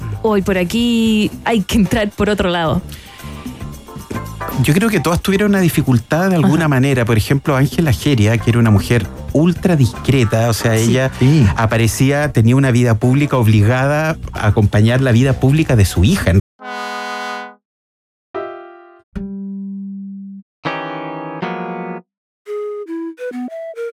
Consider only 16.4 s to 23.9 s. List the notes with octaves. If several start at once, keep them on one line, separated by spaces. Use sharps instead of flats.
G#3 B3
F4 G4 D#5 E5
G3
D#3 E3 C#4 D#4 G4
F3 F#3 G#3 A#3 B3
G#4
E4
B4
B3
E5
A#4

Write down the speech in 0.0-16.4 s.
hoy por aquí hay que entrar por otro lado? Yo creo que todas tuvieron una dificultad de alguna manera. Por ejemplo, Ángela Geria, que era una mujer ultra discreta, o sea, ella aparecía, tenía una vida pública obligada a acompañar la vida pública de su hija, en